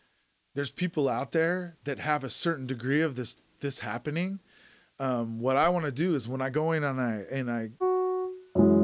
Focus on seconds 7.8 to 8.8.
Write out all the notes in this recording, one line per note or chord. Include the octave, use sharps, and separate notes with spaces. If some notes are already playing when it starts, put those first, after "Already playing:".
Already playing: F#4
F#2 E3 G#3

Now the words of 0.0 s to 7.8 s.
there's people out there that have a certain degree of this this happening um, what I want to do is when I go in and I and I